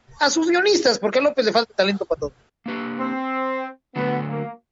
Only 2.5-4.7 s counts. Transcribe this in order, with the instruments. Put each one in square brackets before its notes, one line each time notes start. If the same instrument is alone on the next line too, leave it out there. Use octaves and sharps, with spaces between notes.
[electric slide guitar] A#3 D4 G4 B4
[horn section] C4
[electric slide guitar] D3 F#3 A3 D4 [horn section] B3
[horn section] A#3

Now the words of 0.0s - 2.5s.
a sus guionistas, porque a López le falta talento para todo.